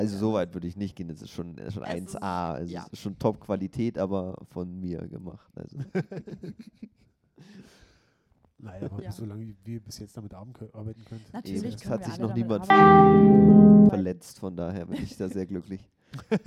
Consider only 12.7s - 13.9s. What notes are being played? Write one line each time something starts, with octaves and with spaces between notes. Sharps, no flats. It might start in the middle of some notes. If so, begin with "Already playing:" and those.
Already playing: D#3 G#3 G4
E2
C#3
G#3
E2
G#3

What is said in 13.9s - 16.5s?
verletzt, von daher bin ich da sehr glücklich.